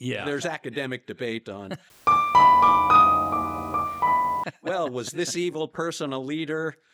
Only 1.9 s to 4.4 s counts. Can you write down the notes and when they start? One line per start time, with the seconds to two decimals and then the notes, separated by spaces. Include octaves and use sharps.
2.07 D6
2.35 B5
2.62 D6
2.90 D#6
3.32 D6
3.74 D6
4.02 B5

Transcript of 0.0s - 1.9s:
Yeah. There's academic debate on,